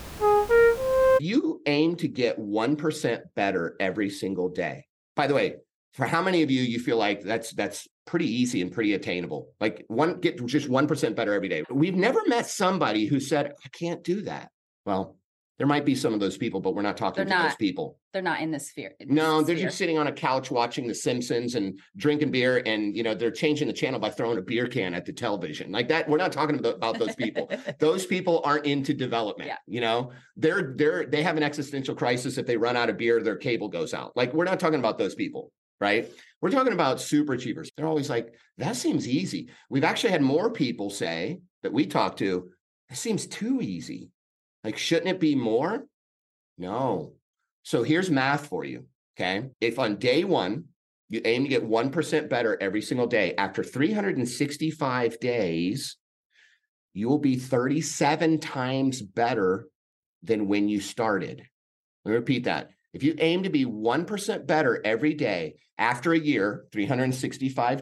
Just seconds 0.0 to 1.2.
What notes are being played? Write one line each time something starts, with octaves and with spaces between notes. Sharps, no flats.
G#4
A#4
C5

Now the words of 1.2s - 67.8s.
you aim to get 1% better every single day, by the way, for how many of you you feel like that's that's pretty easy and pretty attainable? Like one get just 1% better every day. We've never met somebody who said, I can't do that. Well, there might be some of those people, but we're not talking they're to not, those people. They're not in the sphere. In no, they're sphere. just sitting on a couch watching The Simpsons and drinking beer, and you know they're changing the channel by throwing a beer can at the television like that. We're not talking about, about those people. those people aren't into development. Yeah. You know, they're they're they have an existential crisis if they run out of beer, their cable goes out. Like we're not talking about those people right? We're talking about super achievers. They're always like, that seems easy. We've actually had more people say that we talk to, it seems too easy. Like, shouldn't it be more? No. So here's math for you. Okay. If on day one, you aim to get 1% better every single day, after 365 days, you will be 37 times better than when you started. Let me repeat that. If you aim to be 1% better every day after a year, 365